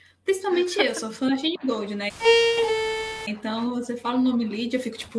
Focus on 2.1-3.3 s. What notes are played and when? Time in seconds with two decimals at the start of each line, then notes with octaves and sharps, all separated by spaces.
2.21 A#4
2.65 A4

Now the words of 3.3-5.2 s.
Então você fala o nome Lídia, eu fico tipo.